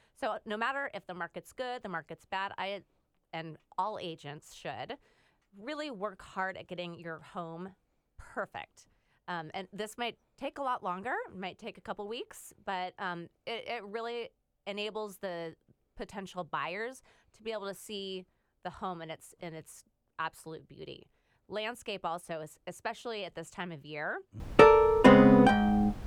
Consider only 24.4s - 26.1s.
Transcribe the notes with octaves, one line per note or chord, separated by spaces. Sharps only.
A4 A#4 D5
C#3 G#3 B3 C4 B4
G#2 G5